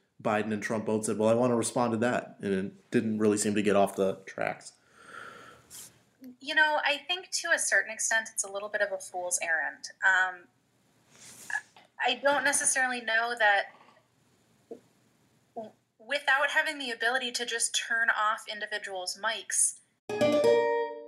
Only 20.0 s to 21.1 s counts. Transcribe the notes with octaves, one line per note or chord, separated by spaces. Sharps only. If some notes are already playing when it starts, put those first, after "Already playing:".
G#4
D4
D5
A#4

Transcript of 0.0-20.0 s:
Biden and Trump both said, Well, I want to respond to that, and it didn't really seem to get off the tracks. You know, I think to a certain extent it's a little bit of a fool's errand. Um, I don't necessarily know that without having the ability to just turn off individuals' mics,